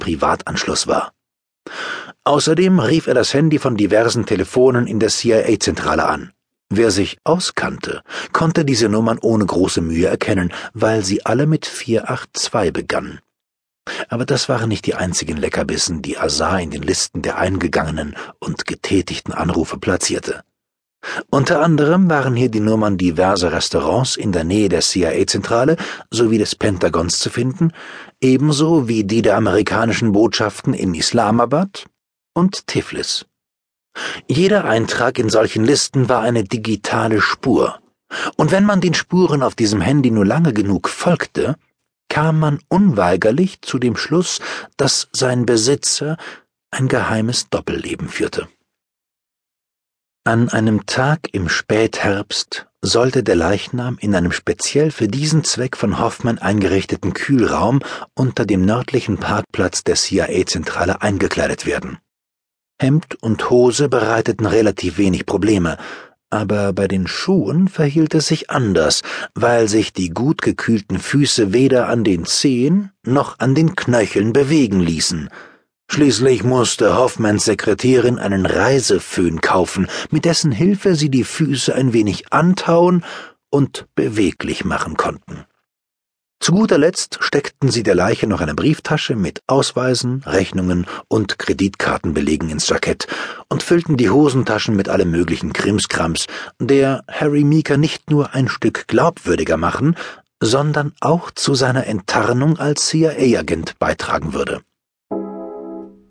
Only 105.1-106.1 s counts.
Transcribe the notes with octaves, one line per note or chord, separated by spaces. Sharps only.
G3 C4 E4 G#4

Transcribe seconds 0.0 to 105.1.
Privatanschluss war. Außerdem rief er das Handy von diversen Telefonen in der CIA-Zentrale an. Wer sich auskannte, konnte diese Nummern ohne große Mühe erkennen, weil sie alle mit 482 begannen. Aber das waren nicht die einzigen Leckerbissen, die Azar in den Listen der eingegangenen und getätigten Anrufe platzierte. Unter anderem waren hier die Nummern diverser Restaurants in der Nähe der CIA-Zentrale sowie des Pentagons zu finden, ebenso wie die der amerikanischen Botschaften in Islamabad und Tiflis. Jeder Eintrag in solchen Listen war eine digitale Spur, und wenn man den Spuren auf diesem Handy nur lange genug folgte, kam man unweigerlich zu dem Schluss, dass sein Besitzer ein geheimes Doppelleben führte. An einem Tag im Spätherbst sollte der Leichnam in einem speziell für diesen Zweck von Hoffmann eingerichteten Kühlraum unter dem nördlichen Parkplatz der CIA-Zentrale eingekleidet werden. Hemd und Hose bereiteten relativ wenig Probleme, aber bei den Schuhen verhielt es sich anders, weil sich die gut gekühlten Füße weder an den Zehen noch an den Knöcheln bewegen ließen. Schließlich musste Hoffmanns Sekretärin einen Reiseföhn kaufen, mit dessen Hilfe sie die Füße ein wenig antauen und beweglich machen konnten. Zu guter Letzt steckten sie der Leiche noch eine Brieftasche mit Ausweisen, Rechnungen und Kreditkartenbelegen ins Jackett und füllten die Hosentaschen mit allem möglichen Krimskrams, der Harry Meeker nicht nur ein Stück glaubwürdiger machen, sondern auch zu seiner Enttarnung als CIA-Agent beitragen würde.